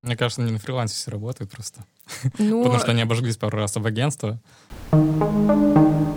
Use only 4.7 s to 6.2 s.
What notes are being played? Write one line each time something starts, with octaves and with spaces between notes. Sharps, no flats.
D#3
G#3
D4
D#3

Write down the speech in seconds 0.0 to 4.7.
Мне кажется, они на фрилансе все работают просто. Ну, Потому что они обожглись пару раз об агентство.